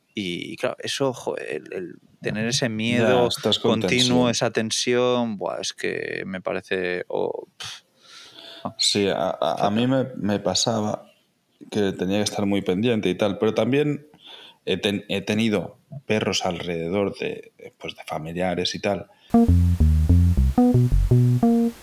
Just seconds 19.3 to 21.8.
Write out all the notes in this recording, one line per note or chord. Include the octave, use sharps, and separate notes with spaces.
A#3
F2
D#2
F2
C2
B3
B2
F#1
B2
A#3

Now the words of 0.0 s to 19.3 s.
Y claro, eso, joder, el, el tener ese miedo Ya, continuo, esa tensión, buah, es que me parece... oh, Sí, a, a- a mí me, me pasaba que tenía que estar muy pendiente y tal, pero también he, ten- he tenido perros alrededor de, pues, de familiares y tal,